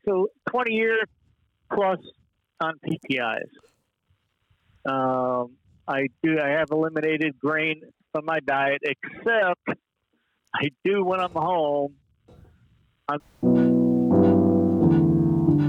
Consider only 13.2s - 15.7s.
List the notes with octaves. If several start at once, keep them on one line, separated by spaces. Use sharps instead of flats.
B2 F#3 B3 E4
G2 F#3 B3 E4 G4
E2 D3 A3 E4
D3 G3 D4